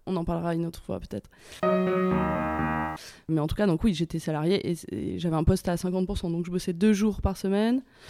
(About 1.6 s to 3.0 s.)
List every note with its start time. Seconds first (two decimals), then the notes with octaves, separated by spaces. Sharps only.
1.63 F#3 D#5
1.87 F#3
2.11 D#2
2.35 D#2
2.59 D#2